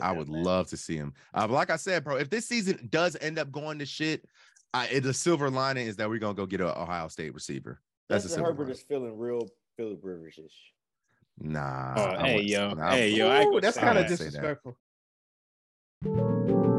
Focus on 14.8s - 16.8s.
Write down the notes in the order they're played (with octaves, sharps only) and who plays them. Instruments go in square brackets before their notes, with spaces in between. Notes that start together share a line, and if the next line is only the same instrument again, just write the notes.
[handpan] D#3 G3 A4
A#2 D#3 G3 A#4 C#5
F3 G3 B3 C#4
F#3 A#3 C#4 G4 A4 B4
B2 F3 B3 C#4 A4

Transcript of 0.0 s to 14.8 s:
I him, would man. love to see him. Uh, like I said, bro, if this season does end up going to shit, I, it, the silver lining is that we're gonna go get an Ohio State receiver. That's the Justin silver Herbert lining. is feeling real Philip Rivers-ish. Nah. Oh, hey wouldn't- yo, nah, hey yo, Ooh, gonna that's kind of that. disrespectful.